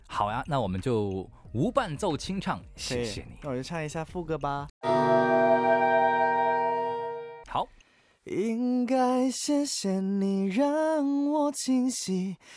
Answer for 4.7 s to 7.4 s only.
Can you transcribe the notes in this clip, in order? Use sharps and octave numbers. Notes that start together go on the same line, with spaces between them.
B2 D3 E3 A#4 E5 G5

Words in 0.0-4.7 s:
好呀，那我们就无伴奏清唱，谢谢你。那我就唱一下副歌吧。